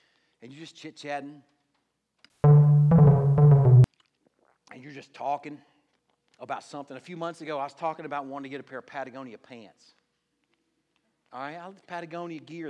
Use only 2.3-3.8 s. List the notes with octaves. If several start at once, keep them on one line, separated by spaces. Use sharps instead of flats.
D3
E3
D3
C#3
D3
C#3
B2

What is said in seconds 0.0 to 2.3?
and you're just chit chatting,